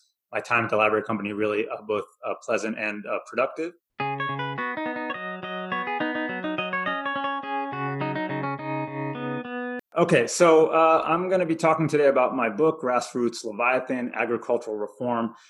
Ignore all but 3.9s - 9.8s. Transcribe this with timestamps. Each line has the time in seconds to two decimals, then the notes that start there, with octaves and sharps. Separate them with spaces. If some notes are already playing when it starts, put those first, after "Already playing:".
4.00 C#3 G#4
4.20 C#5
4.29 C#3
4.39 B4
4.58 B3 F#4
4.77 D#4
4.86 B3
4.96 D#4
5.10 C#5
5.14 F#3 D#5
5.43 F#3 D#5
5.72 B3 C#5
5.87 G#4
6.00 B3 D#4
6.15 D#4
6.29 F#3
6.44 D#4
6.58 F#3 D#5
6.73 C#5
6.86 C#4 D#5
7.06 C#5
7.16 C#4
7.24 C#5
7.43 C#4 G#4
7.72 C#3 F#4
8.01 F#3 D#4
8.15 D#4
8.29 C#3 D#4
8.43 C#4
8.59 C#3 D#4
8.87 C#3
9.15 B3
9.45 B3